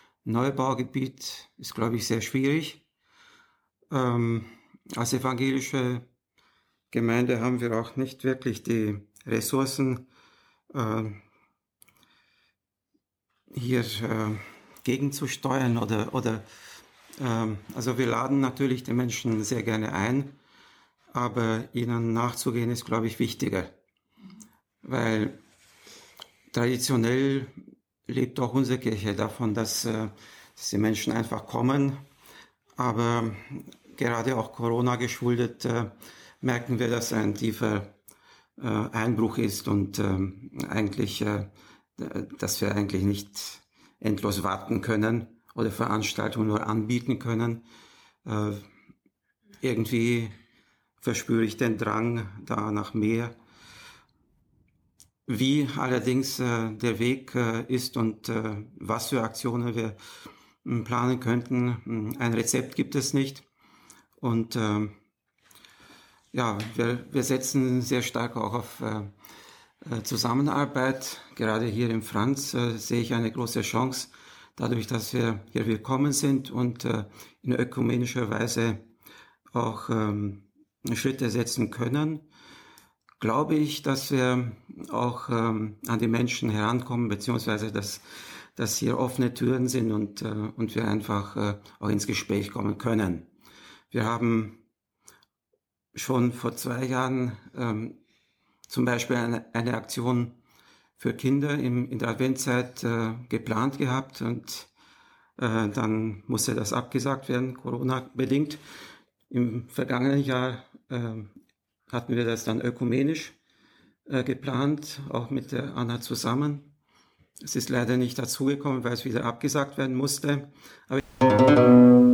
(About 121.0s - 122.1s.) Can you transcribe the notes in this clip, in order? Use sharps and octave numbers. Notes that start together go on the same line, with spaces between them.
C3
G#2
C3
D3
B2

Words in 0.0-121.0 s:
Neubaugebiet ist, glaube ich, sehr schwierig. Ähm, als evangelische Gemeinde haben wir auch nicht wirklich die Ressourcen, äh, hier äh, gegenzusteuern oder, oder ähm, also wir laden natürlich die Menschen sehr gerne ein, aber ihnen nachzugehen ist, glaube ich, wichtiger. Weil traditionell lebt auch unsere Kirche davon, dass, äh, dass die Menschen einfach kommen. Aber gerade auch Corona geschuldet äh, merken wir, dass ein tiefer äh, Einbruch ist und eigentlich, dass wir eigentlich nicht endlos warten können oder Veranstaltungen nur anbieten können. Äh, irgendwie verspüre ich den Drang da nach mehr. Wie allerdings äh, der Weg äh, ist und äh, was für Aktionen wir äh, planen könnten, hm, ein Rezept gibt es nicht. Und äh, ja, wir, wir setzen sehr stark auch auf äh, Zusammenarbeit. Gerade hier im Franz sehe ich eine große Chance, dadurch, dass wir hier willkommen sind und äh, in ökumenischer Weise auch ähm, Schritte setzen können, glaube ich, dass wir auch ähm, an die Menschen herankommen, beziehungsweise dass, dass hier offene Türen sind und, äh, und wir einfach äh, auch ins Gespräch kommen können. Wir haben schon vor zwei Jahren ähm, zum Beispiel eine, eine Aktion für Kinder im, in der Adventzeit äh, geplant gehabt und äh, dann musste das abgesagt werden, Corona-bedingt. Im vergangenen Jahr äh, hatten wir das dann ökumenisch äh, geplant, auch mit der Anna zusammen. Es ist leider nicht dazugekommen, weil es wieder abgesagt werden musste. Aber